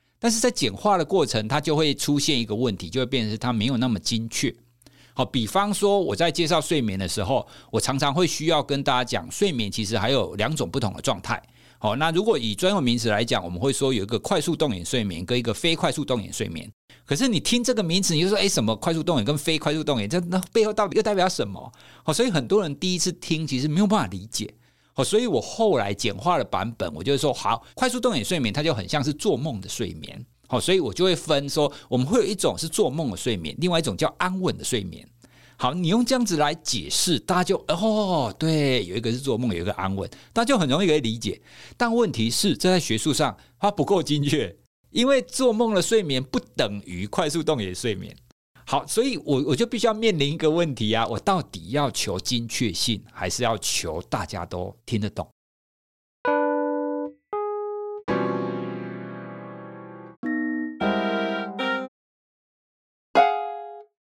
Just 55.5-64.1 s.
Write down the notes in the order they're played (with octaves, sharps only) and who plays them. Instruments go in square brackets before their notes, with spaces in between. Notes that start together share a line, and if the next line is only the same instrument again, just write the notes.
[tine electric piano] D4 B4
G#4
[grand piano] B2 E3 F3 G3 C4 C#4
[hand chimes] B3 D#4 A#6
[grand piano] G3 G#3 C5 [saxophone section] C4 G4 A#4 [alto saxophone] E4 [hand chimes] F#5
[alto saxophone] C4 [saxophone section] A#4
[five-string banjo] G#4 F5 F#5